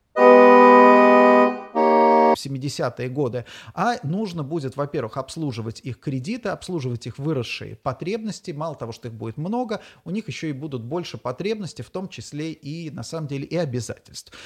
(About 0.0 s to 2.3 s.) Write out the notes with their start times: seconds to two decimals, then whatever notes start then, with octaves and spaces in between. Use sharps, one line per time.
0.16 G#3 B3 G4 B4 D#5
1.74 A#3 D#4 G4 C#5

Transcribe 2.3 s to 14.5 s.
в 70-е годы, а нужно будет, во-первых, обслуживать их кредиты, обслуживать их выросшие потребности, мало того, что их будет много, у них еще и будут больше потребностей, в том числе и, на самом деле, и обязательств.